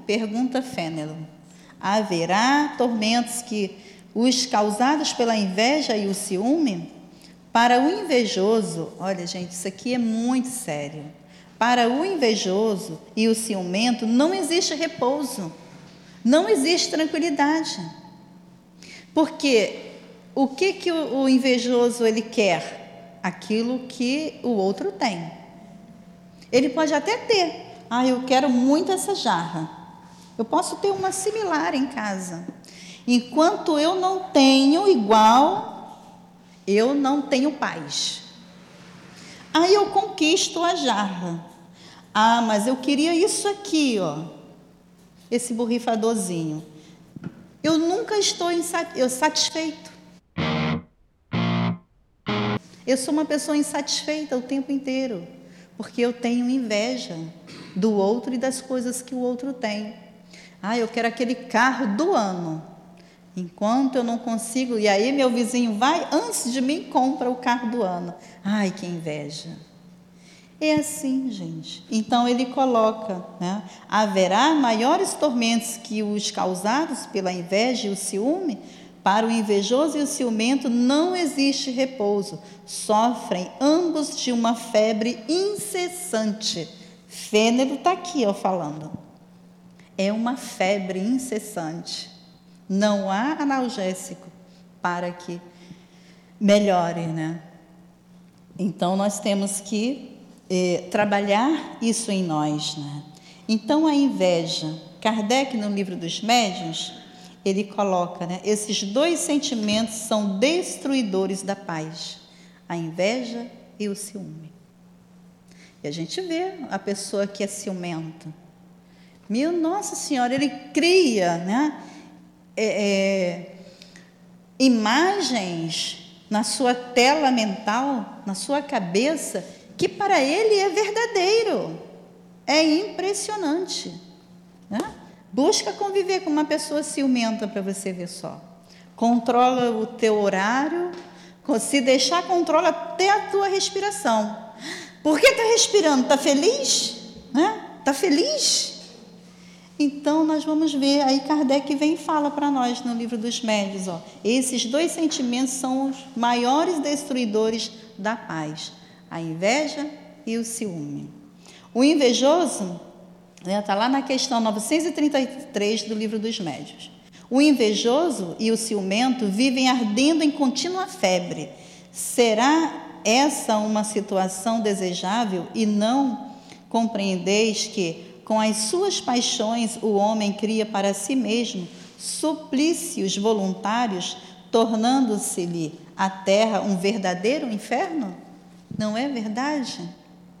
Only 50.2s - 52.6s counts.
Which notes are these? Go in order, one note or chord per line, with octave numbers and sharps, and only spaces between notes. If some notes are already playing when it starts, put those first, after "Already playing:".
F2 D#3 A#3 D#4
A#2 F3 A#3 F4
A#2 G#3 D#4 G#4